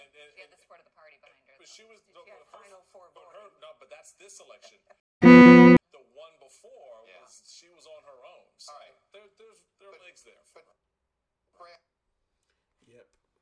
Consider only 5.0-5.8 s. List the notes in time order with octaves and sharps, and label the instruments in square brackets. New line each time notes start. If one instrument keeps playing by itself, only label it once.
[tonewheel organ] F3 [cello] B3
[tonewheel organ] F3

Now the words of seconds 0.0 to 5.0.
and, and, She had the support of the party behind her. but though. she was Did no, she have but her, final four but her no, but that's this election.